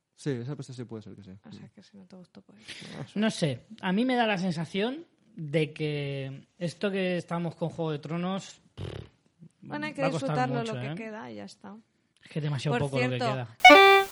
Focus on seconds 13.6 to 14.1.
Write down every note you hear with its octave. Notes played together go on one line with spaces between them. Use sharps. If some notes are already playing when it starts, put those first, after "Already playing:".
F#5
D4
G4